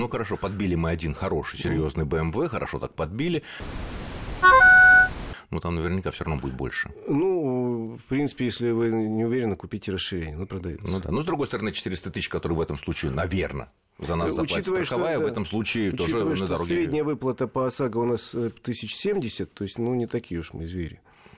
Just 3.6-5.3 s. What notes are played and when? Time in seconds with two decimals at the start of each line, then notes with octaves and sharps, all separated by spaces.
4.44 F#4
4.52 C5
4.61 F#5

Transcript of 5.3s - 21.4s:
но там наверняка все равно будет больше. Ну, в принципе, если вы не уверены, купите расширение, ну, продается. Ну, да. Ну, с другой стороны, 400 тысяч, которые в этом случае, наверное, за нас заплатит учитывая, страховая, что, да, в этом случае учитывая, тоже что на дороге. Средняя выплата по ОСАГО у нас 1070, э, то есть, ну, не такие уж мы звери.